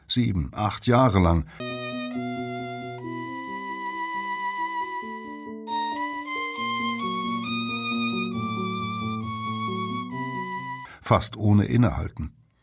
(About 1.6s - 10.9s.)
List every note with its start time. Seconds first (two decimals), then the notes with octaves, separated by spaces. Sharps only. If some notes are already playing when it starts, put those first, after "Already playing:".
Already playing: B2 D#5
1.70 B3
1.92 B3
2.15 B2 F5
2.36 B2
2.59 B3
2.82 B2
3.03 E4 B5
3.26 C4
3.47 G3
3.69 E4
3.92 E4
4.14 G3
4.36 G3
4.58 E4
4.80 F#4
5.02 A3
5.24 D4
5.46 A3
5.69 D4 A#5
5.92 D4
5.98 B5
6.13 D4
6.28 C6
6.35 A#4
6.57 A#2 C6
6.79 A#3
7.02 F#3 C#6
7.24 A#2
7.46 A#2 D#6
7.69 A#3
7.91 A#2
8.12 F#3
8.34 A2 D6
8.56 F#3
8.80 A2
9.01 A2
9.23 A2 C#6
9.46 A2
9.67 F#3
9.90 B3
10.12 C3 B5
10.34 F#3
10.56 C3